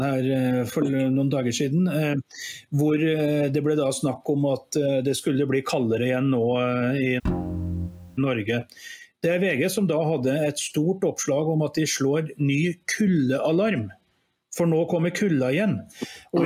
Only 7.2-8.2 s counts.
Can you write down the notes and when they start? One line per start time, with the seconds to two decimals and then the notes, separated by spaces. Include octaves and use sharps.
7.25 F2 D#4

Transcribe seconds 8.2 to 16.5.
Norge. Det er VG som da hadde et stort oppslag om at de slår ny kuldealarm. For nå kommer kulda igjen. Og